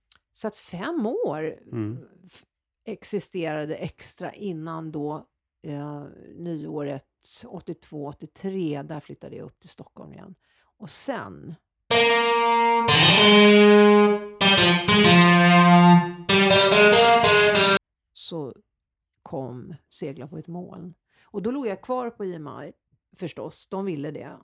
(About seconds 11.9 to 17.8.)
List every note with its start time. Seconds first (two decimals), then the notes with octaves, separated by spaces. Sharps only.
11.91 A#3
12.88 D3
12.95 D#3
13.02 F3
13.09 G3
13.17 G#3
14.41 G3
14.58 F3
14.88 G#3
15.04 F3
16.30 G3
16.50 G3
16.72 G#3
16.92 A#3
17.24 G#3
17.55 G3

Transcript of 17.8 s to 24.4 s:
så kom Segla på ett moln. Och då låg jag kvar på IMI förstås. De ville det.